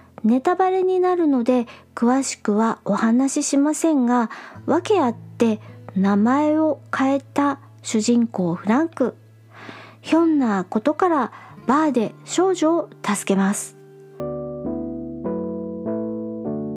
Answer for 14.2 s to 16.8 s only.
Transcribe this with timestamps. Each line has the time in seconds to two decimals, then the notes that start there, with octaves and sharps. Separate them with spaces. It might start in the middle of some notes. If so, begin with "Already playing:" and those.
Already playing: D2 D3 B3 F#4 D5
14.65 D2 D3 B3 E4
15.24 F#2 F#3 A3 E4 B4
15.85 A2 A3 E4 B4
16.45 F#2 D3 A3 D4 F#4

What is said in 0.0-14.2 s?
ネタバレになるので詳しくはお話ししませんが、訳あって名前を変えた主人公フランク。ひょんなことからバーで少女を助けます。